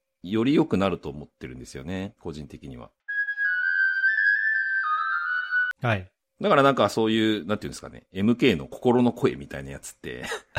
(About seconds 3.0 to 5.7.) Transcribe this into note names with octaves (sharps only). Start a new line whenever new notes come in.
G#6
G#6
F#6
G6
A6
G#6
A6
G6
D#6
E6
F6
F#6
F#6